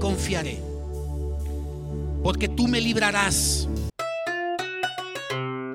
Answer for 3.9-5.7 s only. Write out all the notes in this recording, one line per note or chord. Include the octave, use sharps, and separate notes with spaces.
E5
F4
F#4
F#5
F#4
C#5
C3